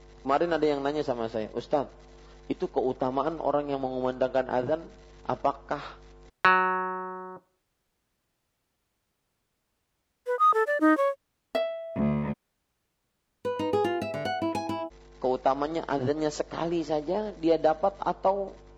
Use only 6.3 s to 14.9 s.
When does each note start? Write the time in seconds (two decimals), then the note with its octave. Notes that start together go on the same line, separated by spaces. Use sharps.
6.45 F#3
10.27 B4
10.39 D#6
10.54 A4
10.67 D5
10.81 D#4
10.97 C#5
11.55 E5
11.95 D2
13.45 B4
13.59 D#4
13.73 G#4
13.84 F4
14.02 E5
14.14 D3
14.25 F#5
14.42 E4
14.55 G#5
14.69 E4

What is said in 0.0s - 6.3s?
Kemarin ada yang nanya sama saya, Ustaz, itu keutamaan orang yang mengumandangkan azan, apakah